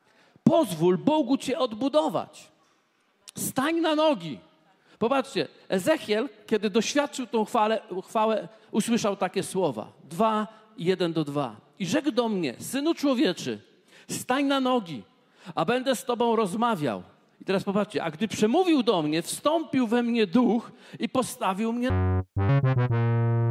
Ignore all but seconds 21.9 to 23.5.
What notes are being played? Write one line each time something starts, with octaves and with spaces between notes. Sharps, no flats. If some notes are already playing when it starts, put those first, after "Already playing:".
Already playing: F#2
G2
C#3
C3
B2
A#2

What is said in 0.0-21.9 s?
Pozwól Bogu Cię odbudować. Stań na nogi. Popatrzcie, Ezechiel, kiedy doświadczył tą chwałę, chwałę usłyszał takie słowa. Dwa, jeden do dwa. I rzekł do mnie, synu człowieczy, stań na nogi, a będę z tobą rozmawiał. I teraz popatrzcie, a gdy przemówił do mnie, wstąpił we mnie duch i postawił mnie